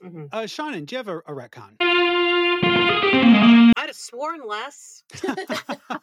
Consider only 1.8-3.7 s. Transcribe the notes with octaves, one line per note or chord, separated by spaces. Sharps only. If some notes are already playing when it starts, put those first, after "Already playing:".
Already playing: F4
F4
F4
G#4
G4
C4
A#3
G#3
A#3